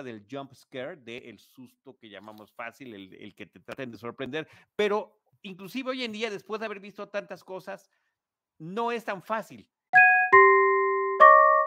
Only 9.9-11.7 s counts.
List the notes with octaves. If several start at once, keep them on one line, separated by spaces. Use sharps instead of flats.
F#5 G#6 D#7
G4 C6 A#6 C7
C#5 D#5 C#6 D6 A#6